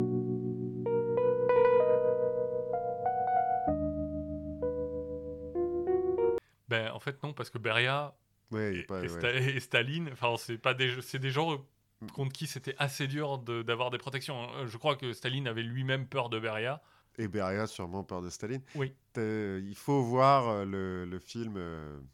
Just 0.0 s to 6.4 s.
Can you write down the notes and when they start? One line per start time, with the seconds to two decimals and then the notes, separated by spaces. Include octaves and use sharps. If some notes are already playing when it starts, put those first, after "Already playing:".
Already playing: B2 F#3 A#3 D4 F#4
0.86 A#4
1.17 B4
1.49 B4
1.56 A#4
1.65 B4
1.80 D#5
2.73 F5
3.06 F#5
3.27 F#5
3.37 F5
3.67 D#2 D#3 G#3 D4 D#5
4.62 B4
5.55 F4
5.87 F#4
6.18 A#4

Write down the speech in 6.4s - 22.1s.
Ben, en fait, non, parce que Beria Ouais, et, pas... et ouais. Sta- et Staline, enfin, c'est pas des, c'est des gens contre qui c'était assez dur de- d'avoir des protections. hein. Je crois que Staline avait lui-même peur de Beria. Et Beria, sûrement peur de Staline. Oui. T'as- Il faut voir euh, le, le film euh,